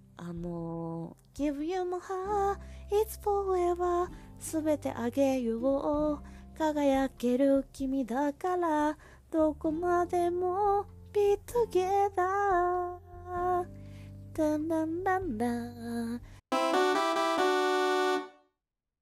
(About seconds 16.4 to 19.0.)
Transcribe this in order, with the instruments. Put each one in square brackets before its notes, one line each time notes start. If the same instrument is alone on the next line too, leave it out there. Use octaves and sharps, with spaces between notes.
[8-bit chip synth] C4 E4
D4 F#4
E4 G4
E4 G4
D4 F#4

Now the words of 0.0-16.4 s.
あのー、Give You My Heart It's Forever. すべてあげよう。輝ける君だから。どこまでも Be together. ダンダンダンダン。